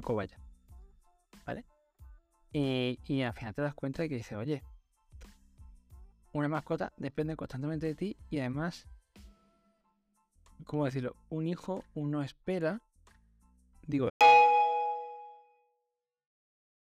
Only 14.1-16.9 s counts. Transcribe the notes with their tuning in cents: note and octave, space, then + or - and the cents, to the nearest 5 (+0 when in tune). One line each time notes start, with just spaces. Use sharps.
B4 -25 E5 +0 G#5 +5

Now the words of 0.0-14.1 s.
cobaya, ¿vale? Y, y al final te das cuenta de que dices, oye, una mascota depende constantemente de ti y además, ¿cómo decirlo? Un hijo uno espera, digo,